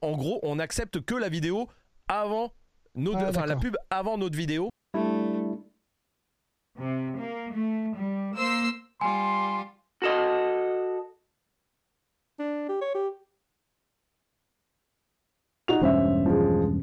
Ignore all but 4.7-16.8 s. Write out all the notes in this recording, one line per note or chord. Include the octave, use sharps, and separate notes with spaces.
G3 A3 D4 E4
C3
A#3
A3
G3
A#3 C5 E6 C7
G3 F4 G#5 C6
F#4 A4 D#5
D4
G4
C#5
G4
D#4 F#4 F7
E1 G2 C#4 C5 E5
F3 G#3